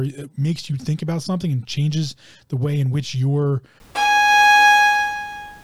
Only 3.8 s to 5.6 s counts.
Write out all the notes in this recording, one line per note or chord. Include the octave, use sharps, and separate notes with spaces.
G#5